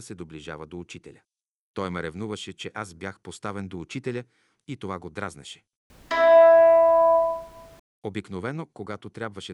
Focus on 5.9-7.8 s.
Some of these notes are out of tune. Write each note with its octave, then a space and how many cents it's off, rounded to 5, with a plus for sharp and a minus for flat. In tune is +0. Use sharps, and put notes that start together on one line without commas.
E4 +5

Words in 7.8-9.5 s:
Обикновено, когато трябваше